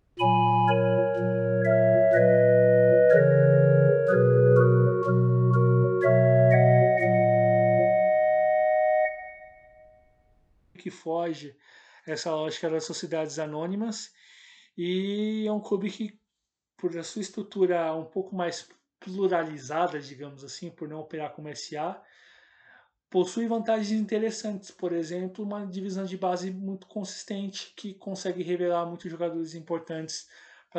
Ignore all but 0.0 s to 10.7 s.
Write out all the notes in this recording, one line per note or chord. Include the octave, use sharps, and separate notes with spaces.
A#2 F#3 G#5 B5
A#4 C#5
A#2 F#3
C#5 E5
A#2 F#3 B4 D#5
C#3 E3 A#4 C#5
B2 F#3 G#4 B4
F#4 A#4
B2 F#3 F#4
F#4 A#4
B2 F#3 C#5 E5
D#5 F#5
A#2 F#3 D#5 F#5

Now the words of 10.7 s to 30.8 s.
que foge essa lógica das sociedades anônimas e é um clube que, por a sua estrutura um pouco mais pluralizada, digamos assim, por não operar como SA, possui vantagens interessantes. Por exemplo, uma divisão de base muito consistente que consegue revelar muitos jogadores importantes para